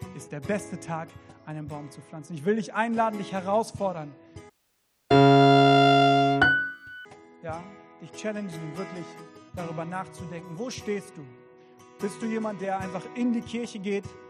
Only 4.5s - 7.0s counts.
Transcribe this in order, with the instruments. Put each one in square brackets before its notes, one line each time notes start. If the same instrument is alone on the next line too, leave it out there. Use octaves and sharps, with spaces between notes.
[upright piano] C#3 [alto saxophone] F5
[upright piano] F#6